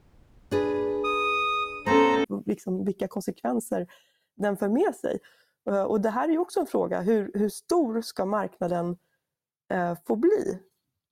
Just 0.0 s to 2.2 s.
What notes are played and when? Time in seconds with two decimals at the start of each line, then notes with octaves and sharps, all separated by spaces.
0.51 D4 G#4 B4
1.04 D#6
1.86 A3 B3 C#4 A4 C5 A#5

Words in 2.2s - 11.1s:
liksom vilka konsekvenser den för med sig. Eh, och det här är ju också en fråga, hur, hur stor ska marknaden eh, få bli?